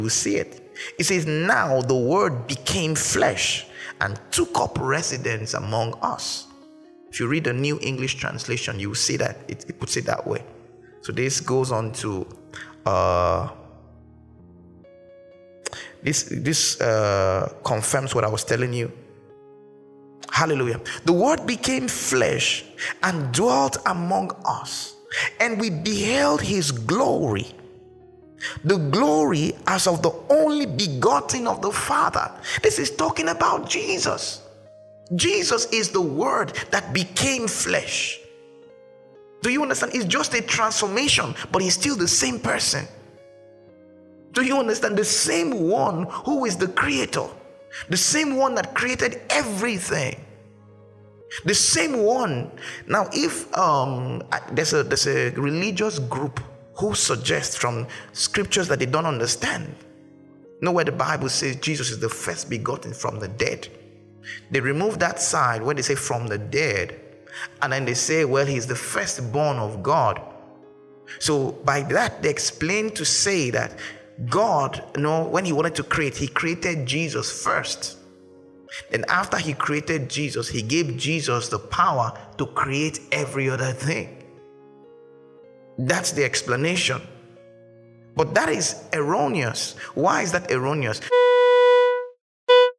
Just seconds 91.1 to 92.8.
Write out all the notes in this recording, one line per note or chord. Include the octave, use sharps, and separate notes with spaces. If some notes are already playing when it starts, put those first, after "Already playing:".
B4
B4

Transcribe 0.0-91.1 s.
will see it. It says, Now the word became flesh and took up residence among us. If you read the New English translation, you will see that it, it puts it that way. So this goes on to uh, this this uh, confirms what I was telling you. Hallelujah. The word became flesh and dwelt among us, and we beheld his glory. The glory as of the only begotten of the Father. This is talking about Jesus. Jesus is the word that became flesh. Do you understand? It's just a transformation, but he's still the same person. Do you understand? The same one who is the creator, the same one that created everything. The same one. Now, if um, there's a there's a religious group who suggests from scriptures that they don't understand, nowhere the Bible says Jesus is the first begotten from the dead. They remove that side where they say from the dead, and then they say, well, he's the firstborn of God. So by that, they explain to say that God, you know, when he wanted to create, he created Jesus first. And after he created Jesus, he gave Jesus the power to create every other thing. That's the explanation. But that is erroneous. Why is that erroneous?